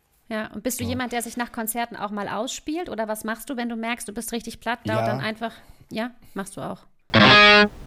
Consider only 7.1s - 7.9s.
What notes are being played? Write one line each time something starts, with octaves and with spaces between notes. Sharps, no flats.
A2
G#2
C3
G#3